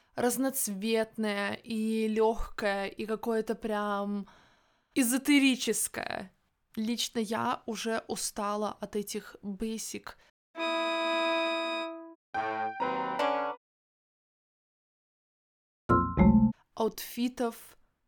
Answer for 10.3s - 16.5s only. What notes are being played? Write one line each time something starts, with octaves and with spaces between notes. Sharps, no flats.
E4 D#6
A2 G5
D#2 F#3 C4 B4 A#5
D3 C#4 D4
B1 F2 A#2 C6 E6 F6
G#1 C#2 C3 F#3 G#3 A3